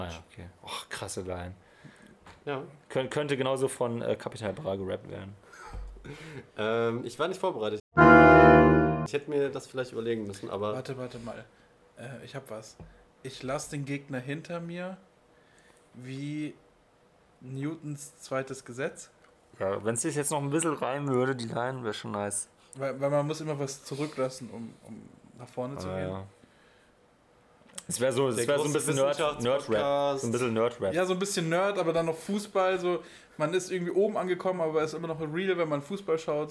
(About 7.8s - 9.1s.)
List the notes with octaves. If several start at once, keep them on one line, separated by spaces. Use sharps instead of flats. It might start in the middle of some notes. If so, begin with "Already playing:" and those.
D#2 E3 A#3 F4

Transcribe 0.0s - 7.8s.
Ah ja, okay. Och, krasse Line. Ja. Kön könnte genauso von äh, Capital Bra gerappt werden. Ähm, ich war nicht vorbereitet.